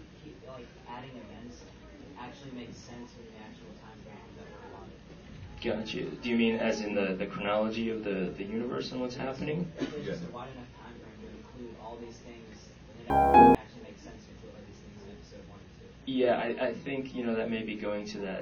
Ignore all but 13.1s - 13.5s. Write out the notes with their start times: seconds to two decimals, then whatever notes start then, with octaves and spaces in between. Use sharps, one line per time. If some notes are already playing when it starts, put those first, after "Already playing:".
Already playing: C#2 G5
13.34 C3 F3 A#3 G#5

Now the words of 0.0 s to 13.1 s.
he, like adding events actually makes sense in the actual time frame that we're on. Gotcha. Do you mean as in the, the chronology of the, the universe and what's happening? If there's just a wide enough time frame to include all these things, then it